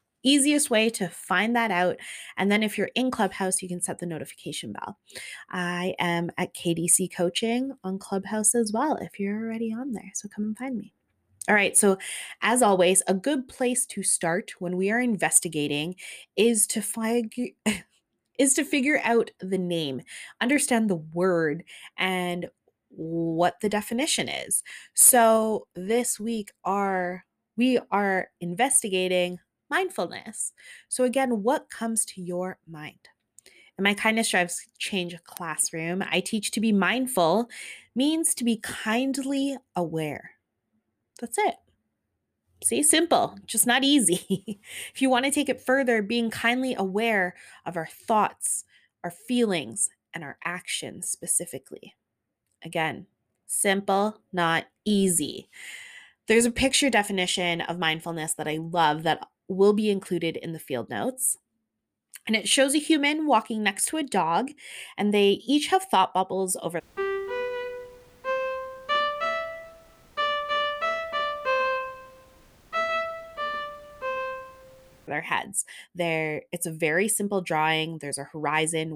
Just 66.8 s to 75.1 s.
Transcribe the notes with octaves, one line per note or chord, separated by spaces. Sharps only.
G4
B4
C5
D5
E5
D5
D5
E5
D5
C5
E5
D5
C5